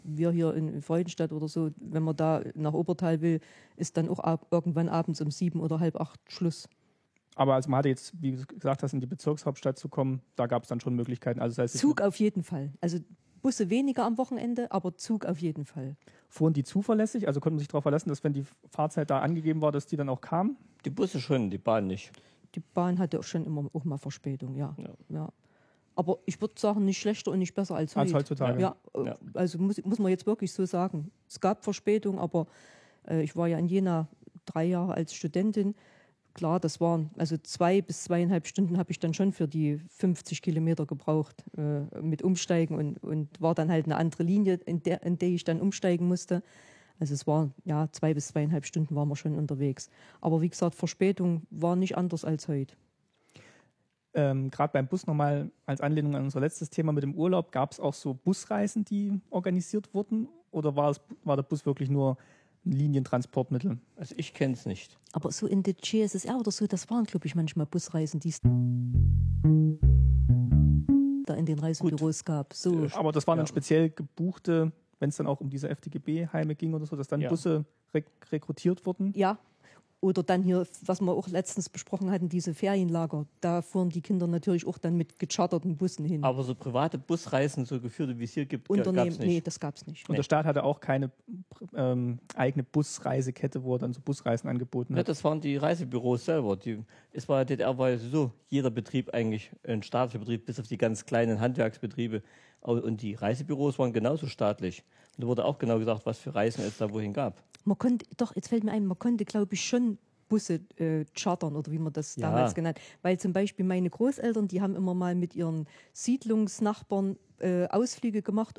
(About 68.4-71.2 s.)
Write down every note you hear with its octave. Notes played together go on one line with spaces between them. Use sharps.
B2
F1
D#3
C2
B2
D2
C#4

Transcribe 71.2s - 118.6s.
da in den Reisebüros gab. So, Aber das waren dann Ja. speziell gebuchte, wenn es dann auch um diese FDGB-Heime ging oder so, dass dann Ja. Busse rek rekrutiert wurden. ja. Oder dann hier, was wir auch letztens besprochen hatten, diese Ferienlager. Da fuhren die Kinder natürlich auch dann mit gecharterten Bussen hin. Aber so private Busreisen, so geführte, wie es hier gibt, gab Unternehmen, es nicht. nee, das gab's nicht. Und der Staat hatte auch keine ähm, eigene Busreisekette, wo er dann so Busreisen angeboten Ja, hat. das waren die Reisebüros selber. Die, es war DDR war ja so jeder Betrieb eigentlich ein staatlicher Betrieb, bis auf die ganz kleinen Handwerksbetriebe. Und die Reisebüros waren genauso staatlich. Und da wurde auch genau gesagt, was für Reisen es da wohin gab. Man konnte, doch, jetzt fällt mir ein, man konnte, glaube ich, schon Busse äh, chartern oder wie man das Ja. damals genannt. Weil zum Beispiel meine Großeltern, die haben immer mal mit ihren Siedlungsnachbarn äh, Ausflüge gemacht